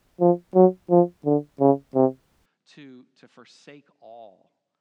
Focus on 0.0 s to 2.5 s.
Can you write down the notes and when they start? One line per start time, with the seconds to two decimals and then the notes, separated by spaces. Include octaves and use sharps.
0.21 F3
0.55 F#3
0.90 F3
1.26 D3
1.60 C#3
1.95 C3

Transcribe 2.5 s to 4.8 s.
to to forsake all